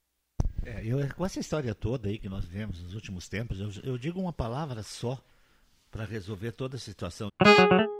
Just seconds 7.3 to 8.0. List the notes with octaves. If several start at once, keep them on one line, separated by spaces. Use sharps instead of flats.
F#3
G#3 G#4
F#3
F#3
A3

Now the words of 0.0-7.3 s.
É, eu, com essa história toda aí que nós vivemos nos últimos tempos, eu, eu digo uma palavra só para resolver toda a situação.